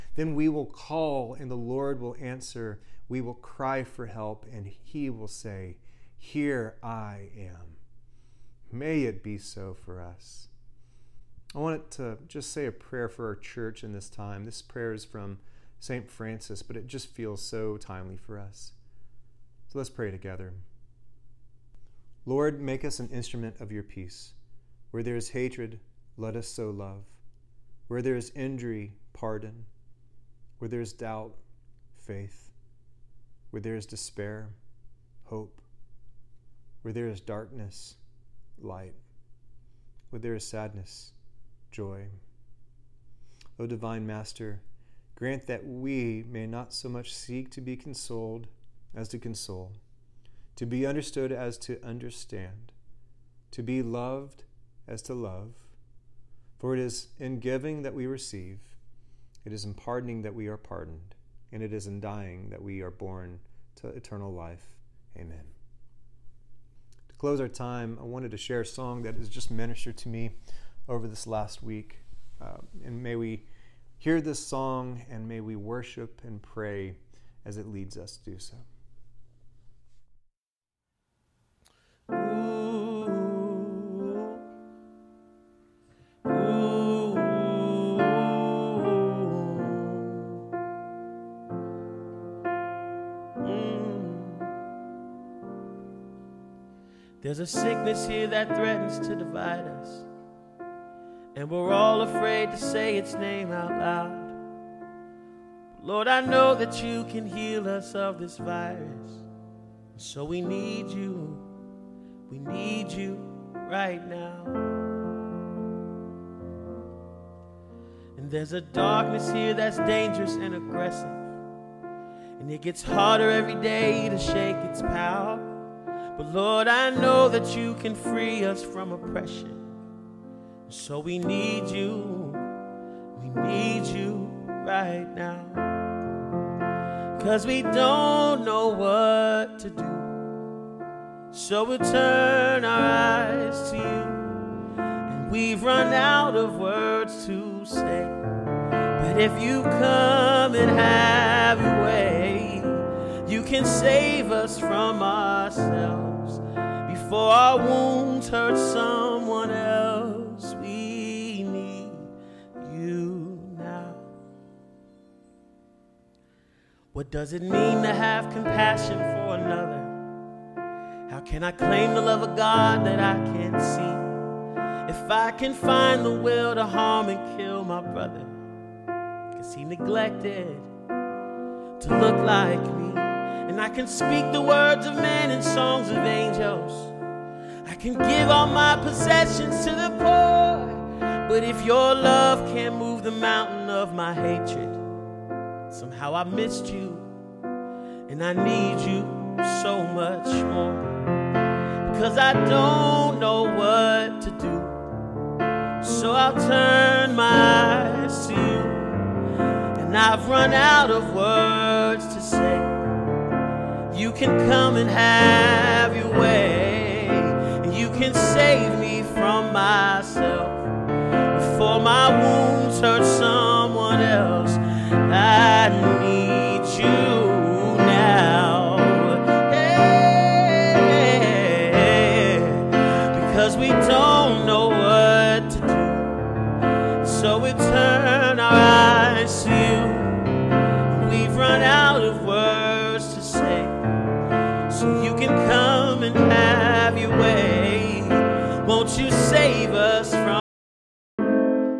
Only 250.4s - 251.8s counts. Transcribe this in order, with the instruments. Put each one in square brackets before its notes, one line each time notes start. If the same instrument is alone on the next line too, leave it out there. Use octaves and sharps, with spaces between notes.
[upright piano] A3 C4 D#4